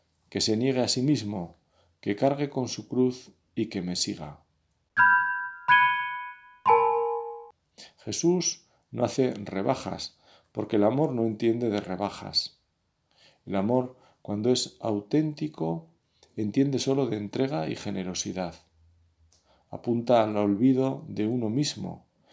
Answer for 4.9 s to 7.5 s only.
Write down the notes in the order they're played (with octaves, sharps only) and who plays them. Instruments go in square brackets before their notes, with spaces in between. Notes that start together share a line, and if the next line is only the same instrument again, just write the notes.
[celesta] B5 F6 G6 G#6
B5 F#6 G#6 C#7 D#7 G7
A#4 G#5 A5 B5 C6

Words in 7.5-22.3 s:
Jesús no hace rebajas, porque el amor no entiende de rebajas. El amor, cuando es auténtico, entiende sólo de entrega y generosidad. Apunta al olvido de uno mismo